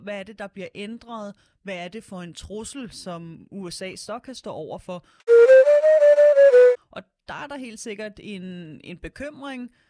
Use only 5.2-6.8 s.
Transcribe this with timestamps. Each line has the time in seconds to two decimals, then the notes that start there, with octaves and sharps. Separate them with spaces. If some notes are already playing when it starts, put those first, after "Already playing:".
5.29 A#4
5.48 C5
5.65 D5
5.82 D#5
6.00 D5
6.17 D5
6.35 C#5
6.52 B4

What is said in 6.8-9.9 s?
Og der er der helt sikkert en, en bekymring